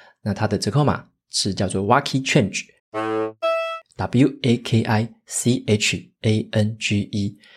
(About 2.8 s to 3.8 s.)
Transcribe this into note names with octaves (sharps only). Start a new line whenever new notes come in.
A2
E5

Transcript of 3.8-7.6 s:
W A K I C H A N G E，